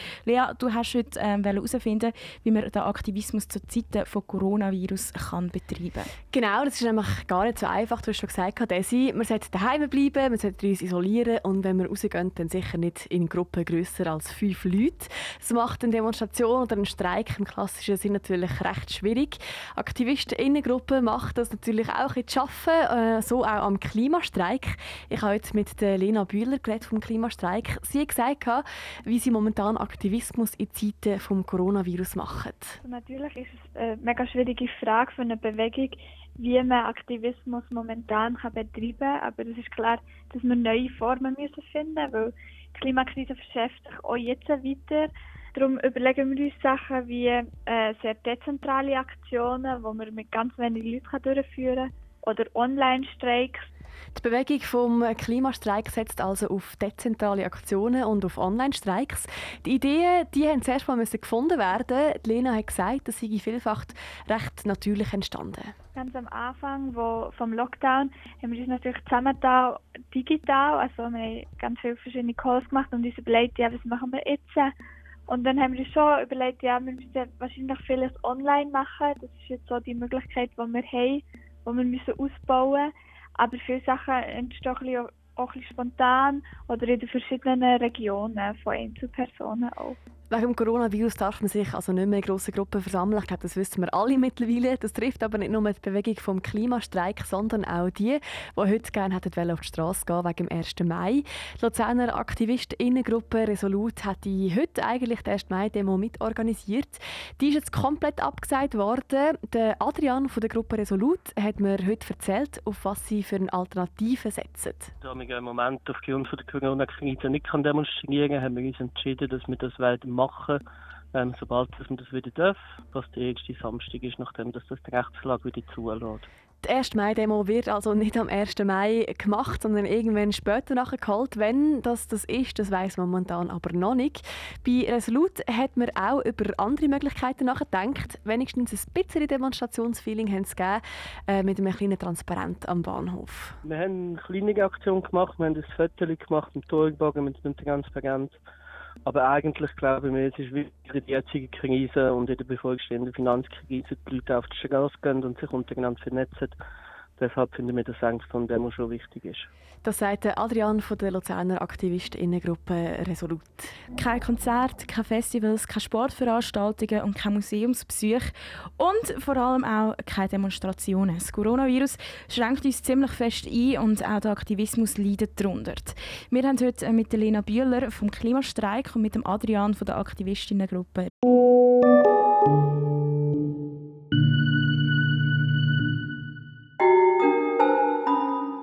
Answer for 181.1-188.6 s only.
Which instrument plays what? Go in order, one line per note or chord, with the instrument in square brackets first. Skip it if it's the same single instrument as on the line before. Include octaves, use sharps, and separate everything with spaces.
[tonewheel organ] B3
D5
G#4
D3
A#2 D3 F#6
[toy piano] E4 F#4 G4 D#5 G5
D4 A#4 G5 D#6
B4 C5 G#5 A5 E6
C#4 B5 D#6